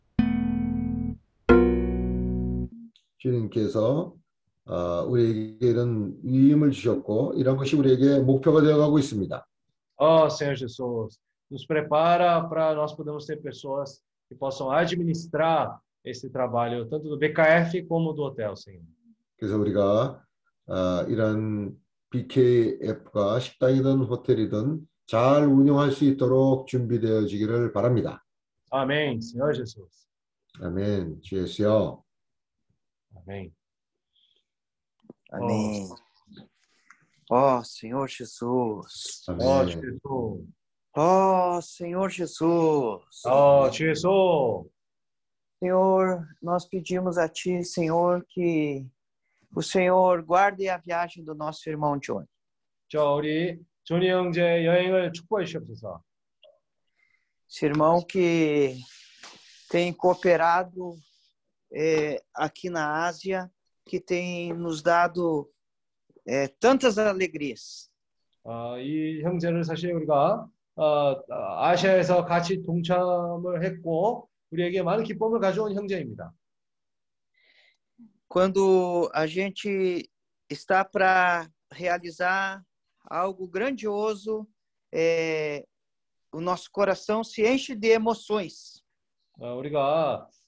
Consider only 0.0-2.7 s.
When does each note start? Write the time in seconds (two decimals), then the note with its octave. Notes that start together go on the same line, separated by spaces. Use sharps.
0.19 E1 A3 B3
1.49 B1 B2 F#3 B3 F4 A#4